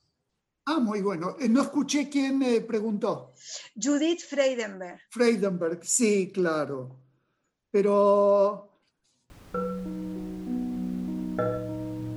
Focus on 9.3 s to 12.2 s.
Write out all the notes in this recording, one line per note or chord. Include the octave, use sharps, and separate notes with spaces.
F#3 B4
D#4
F#4
B3
F#3
D#4
A#2 B4 D#5
D#4
A#2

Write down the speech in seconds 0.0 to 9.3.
Ah, muy bueno. Eh, no escuché quién me preguntó. Judith Freidenberg. Freidenberg, sí, claro. Pero